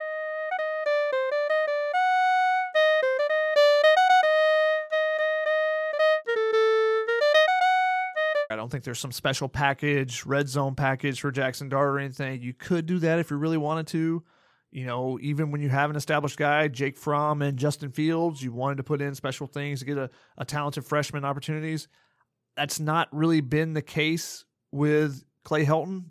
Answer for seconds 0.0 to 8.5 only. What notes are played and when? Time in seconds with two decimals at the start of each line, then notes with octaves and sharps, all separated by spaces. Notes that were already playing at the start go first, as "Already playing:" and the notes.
Already playing: D#5
0.51 F#5
0.59 D#5
0.86 D5
1.12 C5
1.31 D5
1.49 D#5
1.67 D5
1.94 F#5
2.75 D#5
3.02 C5
3.19 D5
3.29 D#5
3.56 D5
3.83 D#5
3.96 F#5
4.09 F#5
4.23 D#5
4.92 D#5
5.18 D#5
5.46 D#5
5.93 D5
5.99 D#5
6.28 A#4
6.36 A4
6.53 A4
7.08 A#4
7.21 D5
7.34 D#5
7.48 F#5
7.61 F#5
8.16 D#5
8.35 D5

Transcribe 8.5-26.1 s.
I don't think there's some special package, red zone package for Jackson Dart or anything. You could do that if you really wanted to. You know, even when you have an established guy, Jake Fromm and Justin Fields, you wanted to put in special things to get a, a talented freshman opportunities. That's not really been the case with Clay Helton.